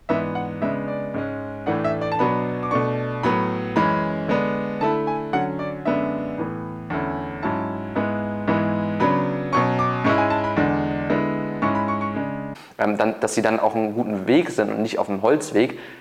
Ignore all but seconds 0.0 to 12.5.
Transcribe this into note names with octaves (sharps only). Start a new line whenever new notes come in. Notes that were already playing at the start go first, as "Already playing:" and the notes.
G#2 E3 B3 D4 E5
F#5
C#3 G#3 B3 D4 E5
D5
G#2 G#3 C#4
A2 E3 A3 D4 F#5
E5
D5
A5
B2 F#3 B3 D4 B5
D6
B2 A3 D4 C#6
A2 F#3 B3 B5
F#2 E3 G#3 C#4 B5
D3 G#3 B3 D4
D3 A3 E4 A5
G#5
D3 F#3 C#4 F#5
D5
F#2 D3 G#3 B3 D4 E5
A2 E3 B3
E2 D3 A3 C#4 E4
G#2 F#3 C#4 E4 A5
G#2 G#3 B3 E4
G#2 E3 G#3 B3 E4
C#3 F#3 B3 D4 B5
B2 F#3 C#4 C#6
D6
G#2 G#3 C#4 E4 C#6
G#5
A5
B5
E2 D3 G#3 D4
D3 G#3 B3 E4
G#2 G#3 C#4 E4 C#6
B5
C#6
C#6
C#3 G#3 D4